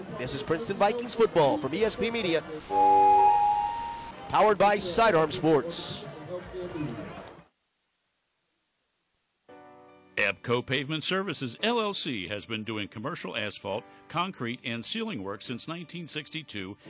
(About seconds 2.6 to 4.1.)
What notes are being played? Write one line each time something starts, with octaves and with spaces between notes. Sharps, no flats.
G2 G#5
A#5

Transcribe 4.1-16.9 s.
powered by Sidearm Sports. Abco Pavement Services LLC has been doing commercial asphalt, concrete, and sealing work since 1962